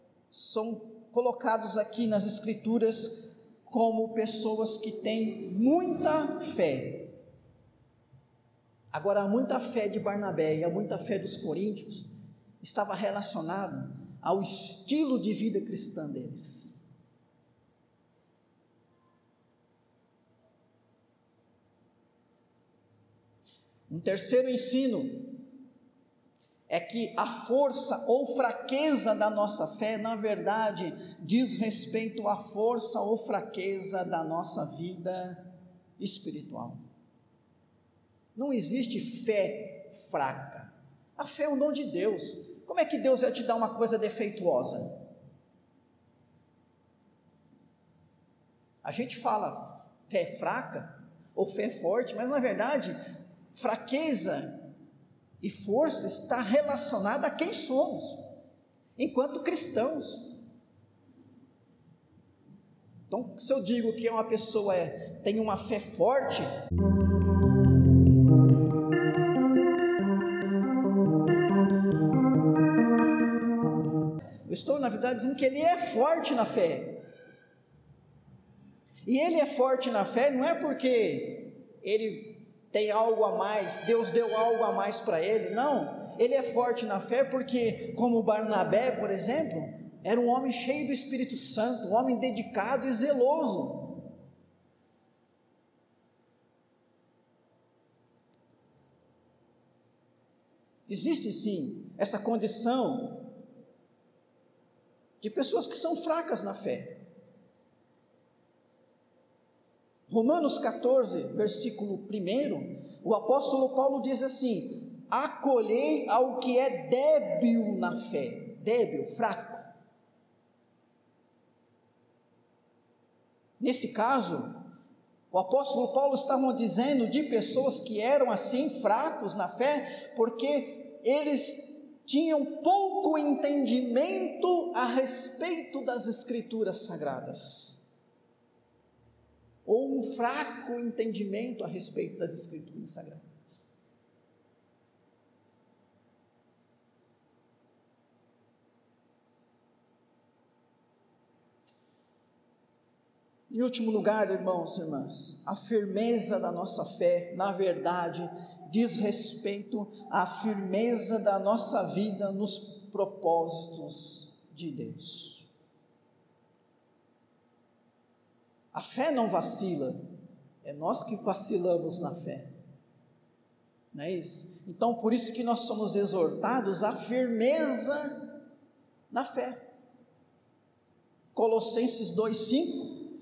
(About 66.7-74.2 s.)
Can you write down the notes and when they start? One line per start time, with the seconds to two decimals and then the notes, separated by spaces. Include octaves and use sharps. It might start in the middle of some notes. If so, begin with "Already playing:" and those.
Already playing: F2
66.78 G3
67.01 F2
67.22 G3
67.43 C3
67.65 F2
67.85 C3
68.07 C3
68.28 D#3
68.49 D#3
68.71 D#3
68.92 F4
69.14 F4
69.36 C4
69.56 F4
69.79 F4
69.99 G3
70.21 F4
70.42 G3
70.63 C4
70.84 G3
71.06 D#3
71.28 F4
71.49 G3
71.70 G3
71.92 D#3
72.13 C4
72.35 D#3
72.56 D#4
72.78 A#3
72.99 D#4
73.20 A#3
73.42 A#3
73.63 D#3
73.85 D#3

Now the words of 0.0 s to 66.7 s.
são colocados aqui nas Escrituras como pessoas que têm muita fé. Agora, muita fé de Barnabé e a muita fé dos coríntios estava relacionado ao estilo de vida cristã deles. Um terceiro ensino é que a força ou fraqueza da nossa fé, na verdade, diz respeito à força ou fraqueza da nossa vida espiritual. Não existe fé fraca. A fé é um dom de Deus. Como é que Deus vai te dar uma coisa defeituosa? A gente fala fé fraca ou fé forte, mas na verdade, fraqueza e força está relacionada a quem somos, enquanto cristãos. Então, se eu digo que uma pessoa é, tem uma fé forte,